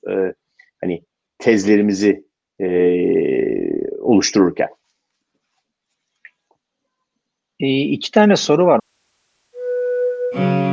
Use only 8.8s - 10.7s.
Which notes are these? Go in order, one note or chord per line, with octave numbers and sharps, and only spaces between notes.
B4
C#3 F#3